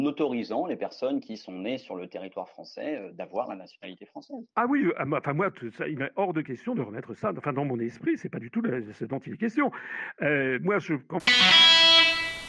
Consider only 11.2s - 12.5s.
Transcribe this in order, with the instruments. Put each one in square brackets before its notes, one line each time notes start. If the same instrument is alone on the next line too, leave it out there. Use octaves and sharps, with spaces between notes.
[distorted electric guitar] B3
F#3
E4